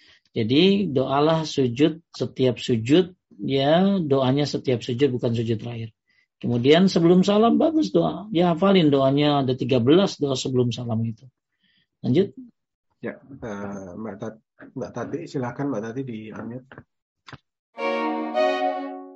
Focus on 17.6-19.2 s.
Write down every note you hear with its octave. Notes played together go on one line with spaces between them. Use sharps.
A#3 D#4 F#4 A#4 C#5
C#4 F#4 D#5 F#5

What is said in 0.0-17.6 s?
Jadi doalah sujud setiap sujud ya doanya setiap sujud bukan sujud terakhir. Kemudian sebelum salam bagus doa. Ya hafalin doanya ada 13 doa sebelum salam itu. Lanjut. Ya, uh, Mbak, Tati, Mbak Tati silakan Mbak Tati di unmute.